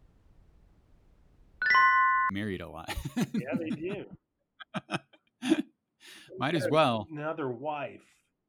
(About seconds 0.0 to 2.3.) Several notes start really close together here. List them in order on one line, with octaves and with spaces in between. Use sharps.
F#6 A6 B6 C6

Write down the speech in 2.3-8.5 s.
married a lot. Yeah, they do. Might as well. Another wife.